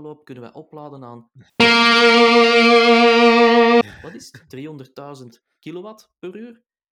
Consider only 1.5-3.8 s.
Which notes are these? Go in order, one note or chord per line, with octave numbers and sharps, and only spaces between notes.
A#3